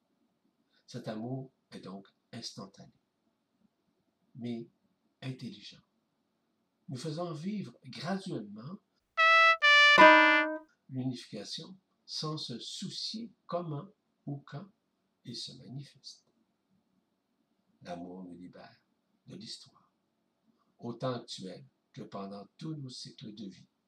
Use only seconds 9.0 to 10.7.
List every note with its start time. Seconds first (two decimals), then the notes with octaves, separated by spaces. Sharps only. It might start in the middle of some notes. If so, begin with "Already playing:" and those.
9.19 E5
9.63 D5
9.98 D4 D#4 B5